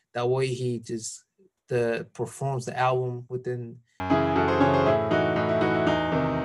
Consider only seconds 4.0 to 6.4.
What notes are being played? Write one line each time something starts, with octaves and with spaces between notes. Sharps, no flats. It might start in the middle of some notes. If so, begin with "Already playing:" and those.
Already playing: F#2
C#3 E3 E4 G#4
F#2 F#4 A4
G#4 C5
C#3 E3 A4 C#5
G#4 C5
A2 E4 G#4
E3 D#4 F#4
A2 D#4
E4
E3 D#4 F#4
E4
E2 D#4
C3 D#3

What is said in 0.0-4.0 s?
that way he just the performs the album within